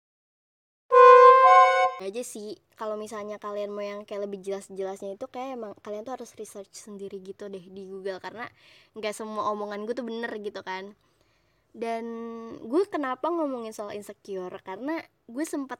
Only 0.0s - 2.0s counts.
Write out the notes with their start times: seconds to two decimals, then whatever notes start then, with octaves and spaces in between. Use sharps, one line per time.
0.93 B4 C5 C6
1.45 F#5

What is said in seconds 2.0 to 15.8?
aja sih. Kalau misalnya kalian mau yang kayak lebih jelas-jelasnya itu kayak emang kalian tuh harus research sendiri gitu deh di Google karena nggak semua omongan gue tuh bener gitu kan. Dan gue kenapa ngomongin soal insecure? Karena gue sempat